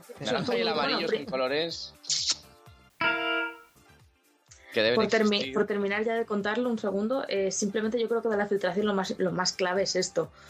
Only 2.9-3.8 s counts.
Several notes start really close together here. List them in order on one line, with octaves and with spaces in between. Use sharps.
E4 A#4 F5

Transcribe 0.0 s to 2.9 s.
Naranja y el amarillo colores